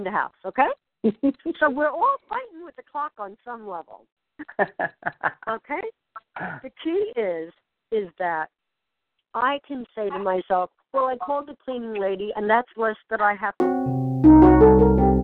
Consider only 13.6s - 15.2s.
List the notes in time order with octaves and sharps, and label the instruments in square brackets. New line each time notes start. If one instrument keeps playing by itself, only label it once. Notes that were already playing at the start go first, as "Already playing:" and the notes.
Already playing: [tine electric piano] C4 [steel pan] F#4
[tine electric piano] C3
[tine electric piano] C2 [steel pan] D#4
[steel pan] F#4
[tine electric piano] G3 [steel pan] A4
[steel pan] A#4
[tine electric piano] C4 [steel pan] G4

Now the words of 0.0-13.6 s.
the house, okay? so we're all fighting with the clock on some level, okay? The key is is that I can say to myself, well, I called the cleaning lady, and that's less that I have